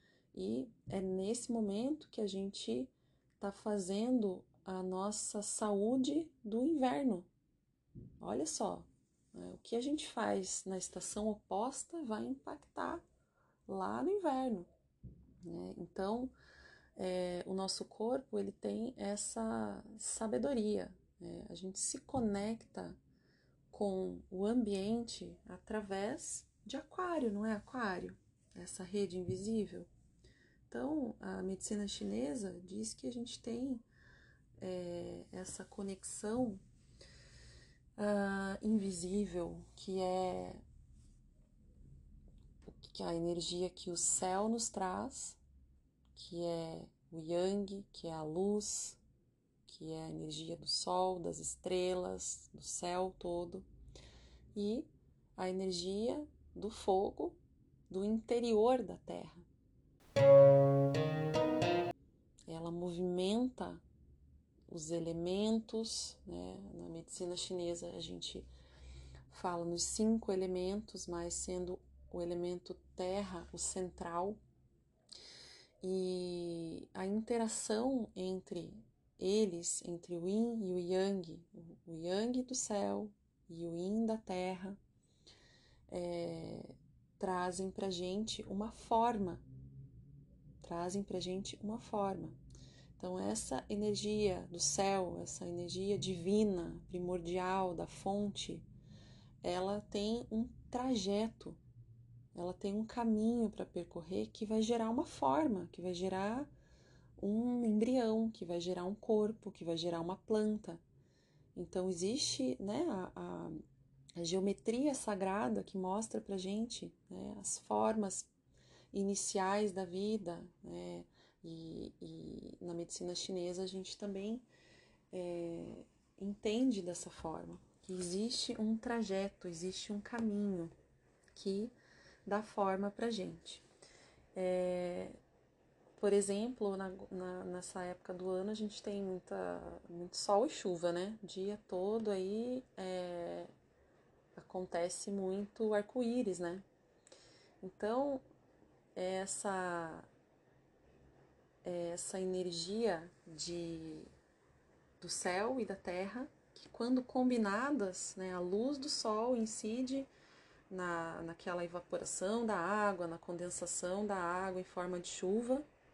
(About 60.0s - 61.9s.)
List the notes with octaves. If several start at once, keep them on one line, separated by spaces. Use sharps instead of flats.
C#3 C#4
D#3
B3 D#4
F3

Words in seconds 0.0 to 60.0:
E é nesse momento que a gente está fazendo a nossa saúde do inverno. Olha só, o que a gente faz na estação oposta vai impactar lá no inverno. Né? Então, é, o nosso corpo ele tem essa sabedoria. Né? A gente se conecta com o ambiente através de aquário, não é aquário? Essa rede invisível. Então, a medicina chinesa diz que a gente tem é, essa conexão uh, invisível, que é que é a energia que o céu nos traz que é o yang, que é a luz, que é a energia do sol, das estrelas, do céu todo, e a energia do fogo do interior da Terra.